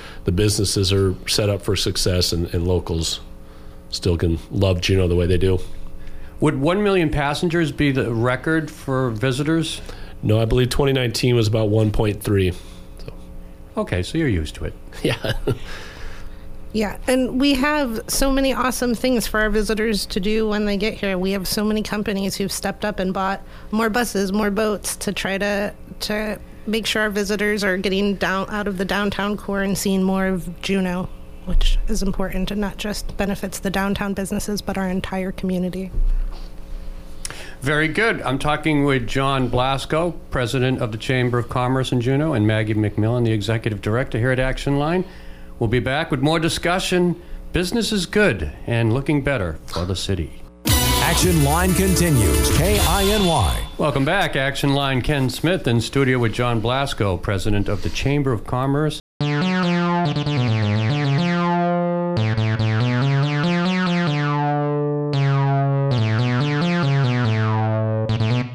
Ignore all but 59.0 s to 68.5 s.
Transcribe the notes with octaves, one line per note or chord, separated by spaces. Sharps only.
D3
F#3
F3
D3
D3
D3
B2
A2
G#2
A2
D3
C#3
F3
A2
A2
A2
B2
C#3
D3
F3
F#3
F3
D3
C#3
B2
A2
B2
D3
F3
C#3
B2
A2
A2
A2
B2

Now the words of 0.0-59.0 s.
the businesses are set up for success, and, and locals still can love Juneau the way they do. Would 1 million passengers be the record for visitors? No, I believe 2019 was about 1.3. So. Okay, so you're used to it. Yeah. Yeah, and we have so many awesome things for our visitors to do when they get here. We have so many companies who've stepped up and bought more buses, more boats to try to to make sure our visitors are getting down out of the downtown core and seeing more of Juneau, which is important and not just benefits the downtown businesses but our entire community. Very good. I'm talking with John Blasco, president of the Chamber of Commerce in Juneau, and Maggie McMillan, the executive director here at Action Line. We'll be back with more discussion. Business is good and looking better for the city. Action Line continues. KINY. Welcome back. Action Line Ken Smith in studio with John Blasco, president of the Chamber of Commerce